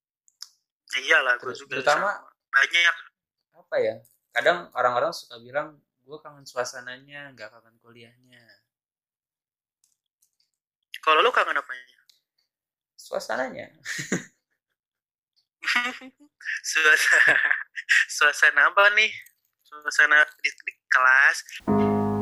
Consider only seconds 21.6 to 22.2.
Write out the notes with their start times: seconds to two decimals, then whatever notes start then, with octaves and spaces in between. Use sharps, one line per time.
21.67 G#1 G#2 G#3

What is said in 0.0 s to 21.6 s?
Ya iyalah, gue Ter- juga terutama- banyak. apa ya kadang orang-orang suka bilang gue kangen suasananya nggak kangen kuliahnya Kalau lu kangen apanya? suasananya suasana suasana apa nih? Suasana di, di kelas